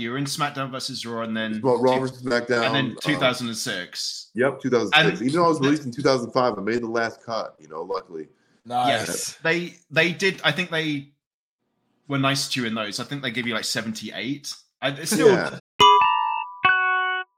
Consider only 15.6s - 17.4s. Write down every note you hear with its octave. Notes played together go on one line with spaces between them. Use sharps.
G#4 B5 D6
A5 A#5
F#4 F#6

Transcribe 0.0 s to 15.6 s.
You were in SmackDown versus Raw, and then Well, Raw versus SmackDown. and then um, 2006. Yep, 2006. And- Even though I was released in 2005, I made the last cut. You know, luckily. Nice. Yes, they they did. I think they were nice to you in those. I think they give you like 78. I, it's still Yeah.